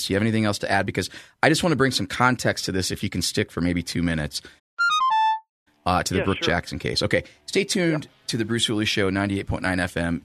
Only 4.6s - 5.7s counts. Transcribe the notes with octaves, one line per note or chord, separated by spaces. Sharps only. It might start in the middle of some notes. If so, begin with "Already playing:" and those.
F6
D#6
C6
A5